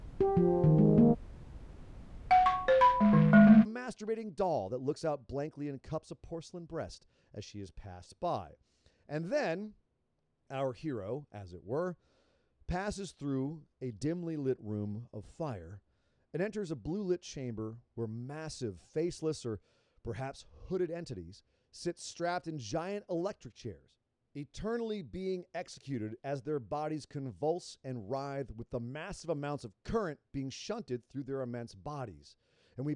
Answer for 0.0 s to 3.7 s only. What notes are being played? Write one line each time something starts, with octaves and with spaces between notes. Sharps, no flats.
G4
F3
D#3
G#3
A#3
F#5
C#6
C5
B5
G#3
D#3
G#3
A3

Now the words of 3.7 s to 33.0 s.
masturbating doll that looks out blankly and cups a porcelain breast as she is passed by. And then, our hero, as it were, passes through a dimly lit room of fire and enters a blue lit chamber where massive, faceless, or perhaps hooded entities sit strapped in giant electric chairs, eternally being executed as their bodies convulse and writhe with the massive amounts of current being shunted through their immense bodies. And we